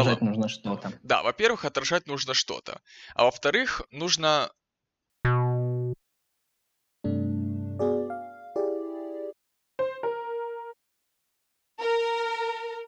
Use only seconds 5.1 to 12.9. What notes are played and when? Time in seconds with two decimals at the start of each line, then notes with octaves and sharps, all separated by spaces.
5.25 B2
7.04 G2 C3 A3 D4
7.79 B3 F#4 G#4 D5
8.10 F5
8.56 E4 G4 G#4 D5
9.79 C5
10.03 A#4
11.81 A#4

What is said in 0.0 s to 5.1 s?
Отражать нужно что-то. Да, во-первых, отражать нужно что-то. А во-вторых, нужно